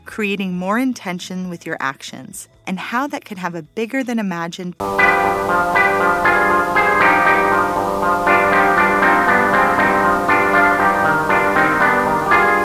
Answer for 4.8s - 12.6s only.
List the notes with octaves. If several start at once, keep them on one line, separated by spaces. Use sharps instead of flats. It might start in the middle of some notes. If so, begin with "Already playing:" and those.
Already playing: G2
F3 G4 B4
G2
F3
G2 G4 B4
F3
G2 F4 G#4
F3
G2 G#4 C5
F3 D#4 G4
G2 D#4 G4
F3
G2
F3
G2 D4 F4
F3 D#4 G4
G2 D4 F4
F3 C4 D#4
G2 B3 D4
F3 G#3 C4
G2 C4 D#4
F3
G2 D4 F4
F3 D4 F4
G2 D#4 G4
D#3
G2 D4 F4
D#3 C4 D#4
G2 B3 D4
D#3
G4
G2 F4 G#4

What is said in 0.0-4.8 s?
creating more intention with your actions and how that can have a bigger than imagined